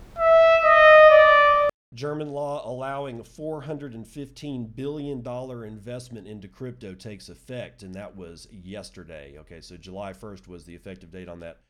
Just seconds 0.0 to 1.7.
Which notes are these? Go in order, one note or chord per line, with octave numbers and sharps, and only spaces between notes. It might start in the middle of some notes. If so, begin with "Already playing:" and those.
E5
D#5
D5